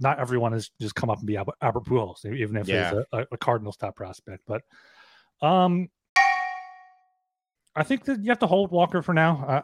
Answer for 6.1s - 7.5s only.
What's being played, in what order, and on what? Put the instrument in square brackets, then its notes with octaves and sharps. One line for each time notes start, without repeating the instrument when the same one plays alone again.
[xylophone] F#5 G5 C#6 A#6 D7